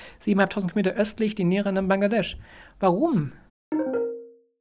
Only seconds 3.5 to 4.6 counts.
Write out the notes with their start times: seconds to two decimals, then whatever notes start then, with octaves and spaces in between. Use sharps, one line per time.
3.72 D#4
3.79 C5
3.86 C4
3.94 A#4